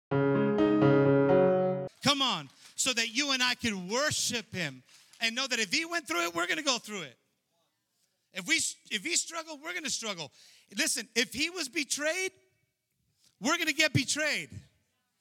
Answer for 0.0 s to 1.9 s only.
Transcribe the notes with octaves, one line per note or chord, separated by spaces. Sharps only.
C#3
G#3
D#4
C#3
C#3
F#3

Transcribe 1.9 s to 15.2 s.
Come on, so that you and I could worship him and know that if he went through it, we're gonna go through it. If we if he struggled, we're gonna struggle. Listen, if he was betrayed, we're gonna get betrayed.